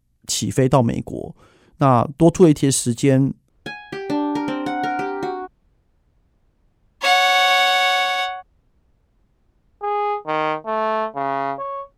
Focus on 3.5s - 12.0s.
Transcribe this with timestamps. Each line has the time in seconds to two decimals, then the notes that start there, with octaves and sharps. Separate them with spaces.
3.66 G#5
3.92 G4
4.10 D4
4.35 A#4
4.48 C4
4.66 F#5
4.83 A#4
4.99 G4
5.23 F#4
7.02 C#5 F#5
9.82 G#4
10.27 D#3
10.66 A3
11.15 C#3
11.59 C#5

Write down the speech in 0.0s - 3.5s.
起飞到美国。那多出了一些时间，